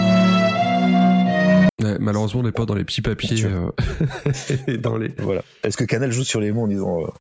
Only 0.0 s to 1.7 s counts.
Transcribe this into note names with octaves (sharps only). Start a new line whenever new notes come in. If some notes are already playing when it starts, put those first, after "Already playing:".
Already playing: A2 F#3 E5
B2 F#3 F5
F#2 D#3 F#3 D#5